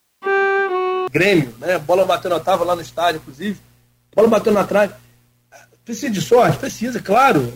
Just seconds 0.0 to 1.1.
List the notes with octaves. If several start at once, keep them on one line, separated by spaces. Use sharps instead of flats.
G4
F#4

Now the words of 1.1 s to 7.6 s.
Grêmio, né? A bola bateu na tava lá no estádio, inclusive. A bola bateu na trave. Precisa de sorte? Precisa, claro.